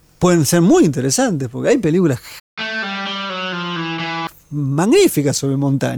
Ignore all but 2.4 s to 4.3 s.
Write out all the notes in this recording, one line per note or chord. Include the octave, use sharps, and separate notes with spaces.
A3
G3
G3
F#3
F3
E3
E3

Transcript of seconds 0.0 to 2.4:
pueden ser muy interesantes porque hay películas